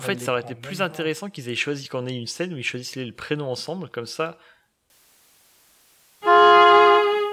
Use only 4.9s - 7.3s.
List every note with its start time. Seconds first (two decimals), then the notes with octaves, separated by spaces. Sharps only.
6.26 F4 G#4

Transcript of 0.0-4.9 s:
en fait, ça aurait été Même plus intéressant qu'ils aient choisi qu'on ait une scène où ils choisissaient le prénom ensemble, comme ça,